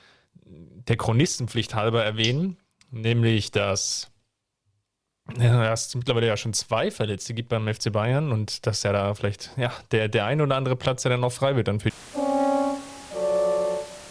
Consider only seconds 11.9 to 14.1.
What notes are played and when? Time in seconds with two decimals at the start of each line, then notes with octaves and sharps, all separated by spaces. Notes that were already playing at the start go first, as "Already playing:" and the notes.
12.15 C4 C#4 D5
13.12 F3 F#3 A4 D5